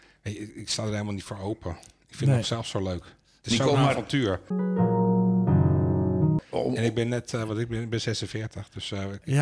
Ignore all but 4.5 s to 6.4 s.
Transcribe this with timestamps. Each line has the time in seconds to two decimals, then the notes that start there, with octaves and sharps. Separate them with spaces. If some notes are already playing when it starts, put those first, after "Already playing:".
Already playing: F#3 G#4
4.59 B4
4.76 A#1 A#2 F#3 A#4
5.47 F#1 F#2 D#3
6.21 D#3